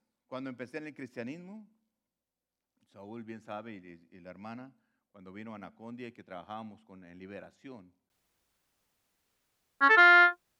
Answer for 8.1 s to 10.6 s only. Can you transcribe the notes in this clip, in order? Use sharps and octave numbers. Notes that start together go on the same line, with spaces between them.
C#4
A4
F4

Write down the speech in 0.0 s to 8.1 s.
cuando empecé en el cristianismo, Saúl bien sabe y, la hermana, cuando vino a Anacondia y que trabajábamos con en liberación